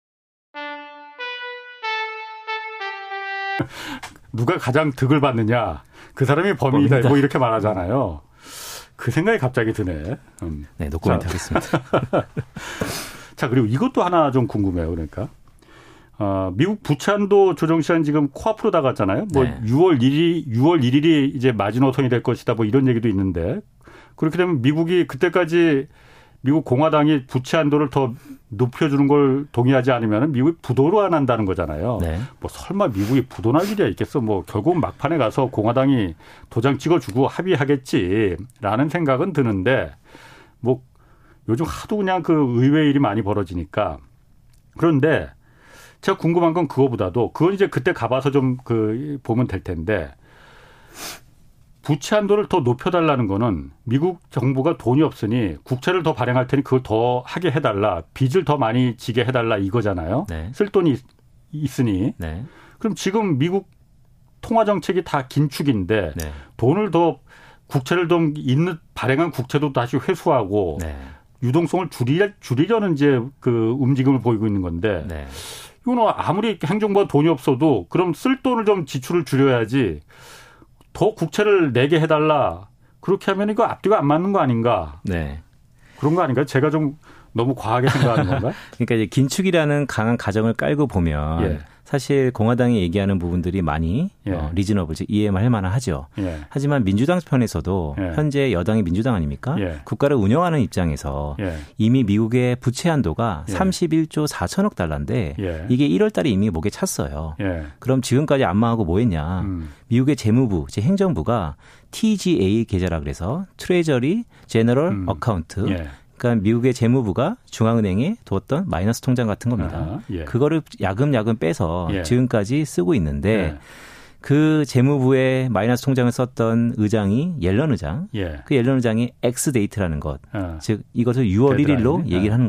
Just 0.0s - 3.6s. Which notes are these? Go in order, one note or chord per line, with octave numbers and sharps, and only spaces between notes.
D4
B4
A4
A4
G4
G4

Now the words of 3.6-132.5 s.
누가 가장 득을 받느냐. 그 사람이 범인이다. 범인이다. 뭐 이렇게 말하잖아요. 그 생각이 갑자기 드네. 음. 네, 노코멘트 하겠습니다. 자, 그리고 이것도 하나 좀 궁금해요. 그러니까. 어, 미국 부찬도 조정 시한 지금 코앞으로 다갔잖아요. 뭐 네. 6월 1일 6월 1일이 이제 마지노선이 될 것이다. 뭐 이런 얘기도 있는데 그렇게 되면 미국이 그때까지 미국 공화당이 부채 한도를 더 높여주는 걸 동의하지 않으면 미국이 부도로 안 한다는 거잖아요. 네. 뭐 설마 미국이 부도날 일이야 있겠어. 뭐 결국 막판에 가서 공화당이 도장 찍어주고 합의하겠지라는 생각은 드는데 뭐 요즘 하도 그냥 그 의외 일이 많이 벌어지니까 그런데 제가 궁금한 건 그거보다도 그건 이제 그때 가봐서 좀그 보면 될 텐데 부채 한도를 더 높여달라는 거는 미국 정부가 돈이 없으니 국채를 더 발행할 테니 그걸 더 하게 해달라 빚을 더 많이 지게 해달라 이거잖아요. 네. 쓸 돈이 있으니 네. 그럼 지금 미국 통화 정책이 다 긴축인데 네. 돈을 더 국채를 좀 있는 발행한 국채도 다시 회수하고 네. 유동성을 줄이, 줄이려는 이제 그 움직임을 보이고 있는 건데 네. 이거는 아무리 행정부가 돈이 없어도 그럼 쓸 돈을 좀 지출을 줄여야지 더 국채를 내게 해달라 그렇게 하면 이거 앞뒤가 안 맞는 거 아닌가? 네. 그런 거 아닌가요? 제가 좀 너무 과하게 생각하는 건가? 그러니까 이제 긴축이라는 강한 가정을 깔고 보면 예. 사실 공화당이 얘기하는 부분들이 많이 예. 어, reasonable 즉 이해할 만하죠. 예. 하지만 민주당 편에서도 예. 현재 여당이 민주당 아닙니까? 예. 국가를 운영하는 입장에서 예. 이미 미국의 부채 한도가 31조 예. 4천억 달러인데 이게 1월 달에 이미 목에 찼어요. 그럼 지금까지 안 망하고 뭐 했냐? 음. 미국의 재무부, 제 행정부가 TGA 계좌라 그래서 Treasury General 음. Account 그러니까 미국의 재무부가 중앙은행에 두었던 마이너스 통장 같은 겁니다. 아, 예. 그거를 야금야금 빼서 예. 지금까지 쓰고 있는데 예. 그 재무부의 마이너스 통장을 썼던 의장이 옐런 의장. 예. 그 옐런 의장이 X-date라는 것. 어. 즉 이것을 6월 데드라인. 1일로 얘기를 하는